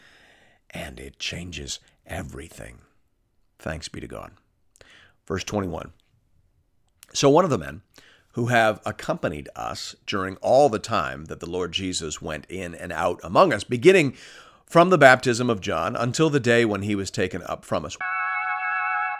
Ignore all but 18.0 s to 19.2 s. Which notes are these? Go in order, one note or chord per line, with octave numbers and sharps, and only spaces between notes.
F#5 G#5 C#6 E6